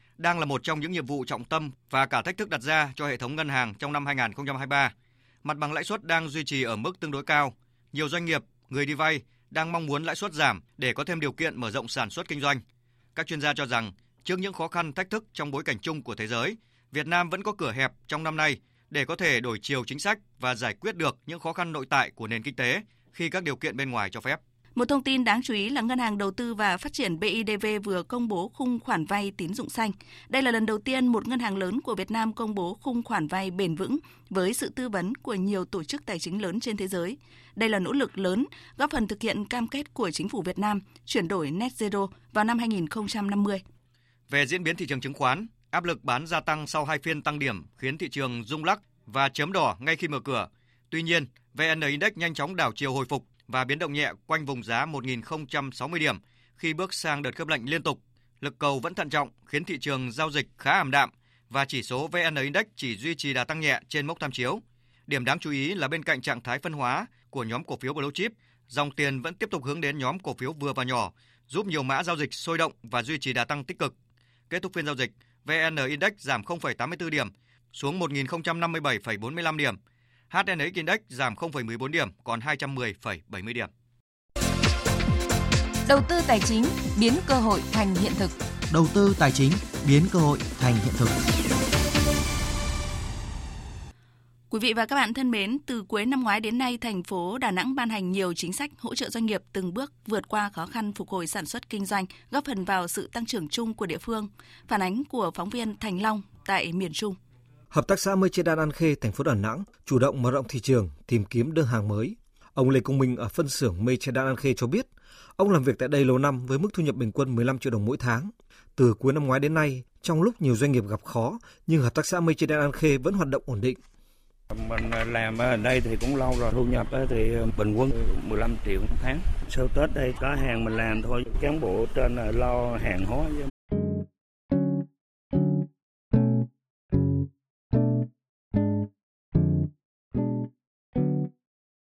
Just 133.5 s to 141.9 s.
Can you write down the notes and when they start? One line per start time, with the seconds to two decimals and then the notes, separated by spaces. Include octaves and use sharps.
133.72 F#2 D3 G#3
134.52 D3 F#3 C#4
135.33 D3 F#3 C#4
136.13 B2 A3 C#4
136.92 F#2 C#3 F#3
137.73 B2 A3 D4
138.54 G#2 G#3 D4
139.35 F2 D3 F3 G#3
140.14 B2 G#3 B3 D4
140.96 D3 F#3 B3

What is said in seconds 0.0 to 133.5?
đang là một trong những nhiệm vụ trọng tâm và cả thách thức đặt ra cho hệ thống ngân hàng trong năm 2023. Mặt bằng lãi suất đang duy trì ở mức tương đối cao. Nhiều doanh nghiệp, người đi vay đang mong muốn lãi suất giảm để có thêm điều kiện mở rộng sản xuất kinh doanh. Các chuyên gia cho rằng, trước những khó khăn thách thức trong bối cảnh chung của thế giới, Việt Nam vẫn có cửa hẹp trong năm nay để có thể đổi chiều chính sách và giải quyết được những khó khăn nội tại của nền kinh tế khi các điều kiện bên ngoài cho phép. Một thông tin đáng chú ý là Ngân hàng Đầu tư và Phát triển BIDV vừa công bố khung khoản vay tín dụng xanh. Đây là lần đầu tiên một ngân hàng lớn của Việt Nam công bố khung khoản vay bền vững với sự tư vấn của nhiều tổ chức tài chính lớn trên thế giới. Đây là nỗ lực lớn góp phần thực hiện cam kết của chính phủ Việt Nam chuyển đổi net zero vào năm 2050. Về diễn biến thị trường chứng khoán, áp lực bán gia tăng sau hai phiên tăng điểm khiến thị trường rung lắc và chấm đỏ ngay khi mở cửa. Tuy nhiên, VN Index nhanh chóng đảo chiều hồi phục và biến động nhẹ quanh vùng giá 1.060 điểm khi bước sang đợt khớp lệnh liên tục. Lực cầu vẫn thận trọng khiến thị trường giao dịch khá ảm đạm và chỉ số VN Index chỉ duy trì đà tăng nhẹ trên mốc tham chiếu. Điểm đáng chú ý là bên cạnh trạng thái phân hóa của nhóm cổ phiếu blue chip, dòng tiền vẫn tiếp tục hướng đến nhóm cổ phiếu vừa và nhỏ, giúp nhiều mã giao dịch sôi động và duy trì đà tăng tích cực. Kết thúc phiên giao dịch, VN Index giảm 0,84 điểm xuống 1.057,45 điểm. HNX Index giảm 0,14 điểm còn 210,70 điểm. Đầu tư tài chính biến cơ hội thành hiện thực. Đầu tư tài chính biến cơ hội thành hiện thực. Quý vị và các bạn thân mến, từ cuối năm ngoái đến nay, thành phố Đà Nẵng ban hành nhiều chính sách hỗ trợ doanh nghiệp từng bước vượt qua khó khăn phục hồi sản xuất kinh doanh, góp phần vào sự tăng trưởng chung của địa phương. Phản ánh của phóng viên Thành Long tại miền Trung. Hợp tác xã Mây Che Đan An Khê, thành phố Đà Nẵng chủ động mở rộng thị trường, tìm kiếm đơn hàng mới. Ông Lê Công Minh ở phân xưởng Mây Che Đan An Khê cho biết, ông làm việc tại đây lâu năm với mức thu nhập bình quân 15 triệu đồng mỗi tháng. Từ cuối năm ngoái đến nay, trong lúc nhiều doanh nghiệp gặp khó, nhưng hợp tác xã Mây Che Đan An Khê vẫn hoạt động ổn định. Mình làm ở đây thì cũng lâu rồi, thu nhập thì ờ, bình quân 15 triệu một tháng. Sau Tết đây có hàng mình làm thôi, cán bộ trên lo hàng hóa với